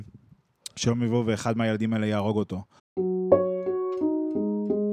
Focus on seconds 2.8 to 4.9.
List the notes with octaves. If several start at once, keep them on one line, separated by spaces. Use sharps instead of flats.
F#3
C#5
F#4
D#4
G#3
G#3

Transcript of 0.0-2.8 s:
שיום יבוא ואחד מהילדים האלה יהרוג אותו,